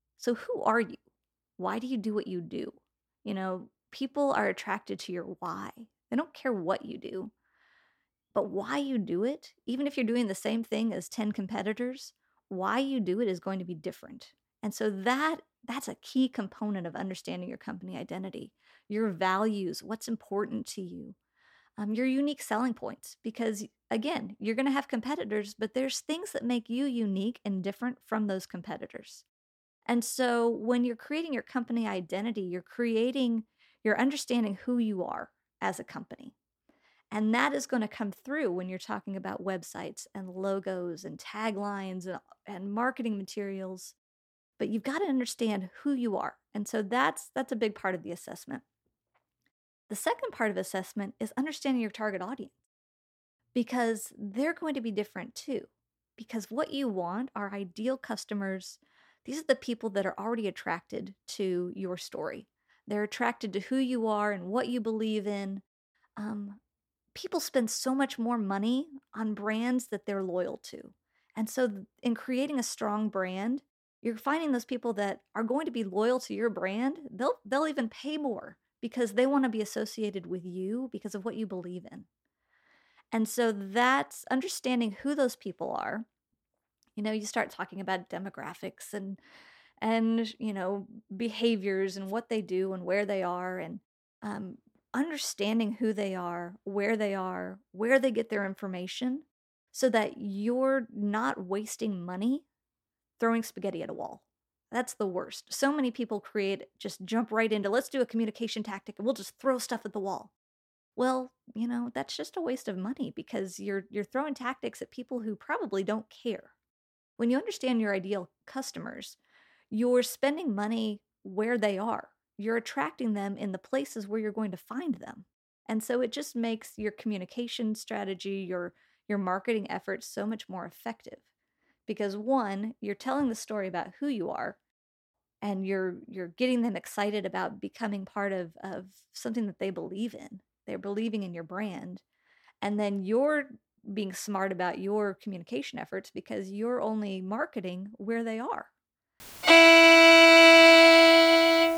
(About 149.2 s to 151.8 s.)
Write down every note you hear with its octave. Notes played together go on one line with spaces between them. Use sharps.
E4 F#5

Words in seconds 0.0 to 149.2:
So who are you? Why do you do what you do? You know people are attracted to your why. They don't care what you do. But why you do it even if you're doing the same thing as 10 competitors why you do it is going to be different and so that that's a key component of understanding your company identity, your values, what's important to you, um, your unique selling points. Because again, you're going to have competitors, but there's things that make you unique and different from those competitors. And so when you're creating your company identity, you're creating, you're understanding who you are as a company. And that is going to come through when you're talking about websites and logos and taglines and, and marketing materials but you've got to understand who you are. And so that's that's a big part of the assessment. The second part of assessment is understanding your target audience because they're going to be different too. Because what you want are ideal customers. These are the people that are already attracted to your story. They're attracted to who you are and what you believe in. Um, people spend so much more money on brands that they're loyal to. And so, in creating a strong brand, you're finding those people that are going to be loyal to your brand. They'll they'll even pay more because they want to be associated with you because of what you believe in. And so that's understanding who those people are. You know, you start talking about demographics and and you know behaviors and what they do and where they are and um, understanding who they are, where they are, where they get their information, so that you're not wasting money throwing spaghetti at a wall. That's the worst. So many people create, just jump right into, let's do a communication tactic and we'll just throw stuff at the wall. Well, you know, that's just a waste of money because you're you're throwing tactics at people who probably don't care. When you understand your ideal customers, you're spending money where they are. You're attracting them in the places where you're going to find them. And so it just makes your communication strategy, your your marketing efforts so much more effective because one, you're telling the story about who you are and you're you're getting them excited about becoming part of of something that they believe in. They're believing in your brand. And then you're being smart about your communication efforts because you're only marketing where they are.